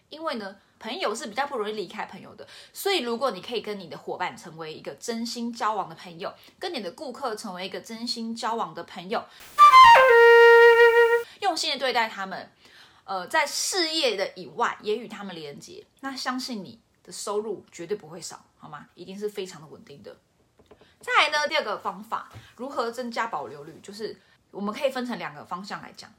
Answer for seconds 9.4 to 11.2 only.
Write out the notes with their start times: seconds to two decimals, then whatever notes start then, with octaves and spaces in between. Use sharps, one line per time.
9.59 D6
9.72 C6
9.84 A#5
9.96 C5
10.09 A#4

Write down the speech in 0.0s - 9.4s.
因为呢，朋友是比较不容易离开朋友的，所以如果你可以跟你的伙伴成为一个真心交往的朋友，跟你的顾客成为一个真心交往的朋友，